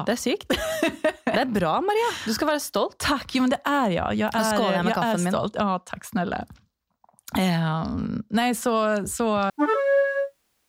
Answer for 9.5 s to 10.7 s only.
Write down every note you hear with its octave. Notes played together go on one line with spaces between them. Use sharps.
D4
A4
C#5